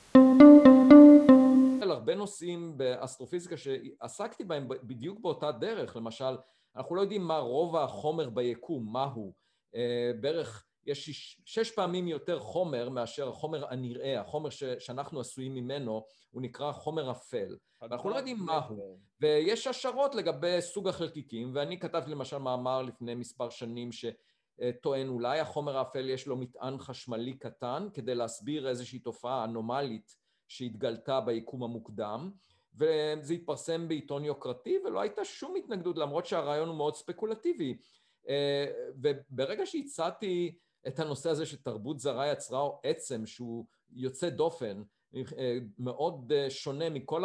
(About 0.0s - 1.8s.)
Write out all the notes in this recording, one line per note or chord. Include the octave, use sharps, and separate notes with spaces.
C4
D4
C4
D4
C4